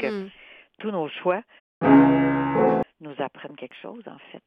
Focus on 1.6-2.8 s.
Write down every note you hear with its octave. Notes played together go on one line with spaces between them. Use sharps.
C#2 C#3 E3
E3 A3 C4 F#4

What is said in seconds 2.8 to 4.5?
nous apprennent quelque chose en fait.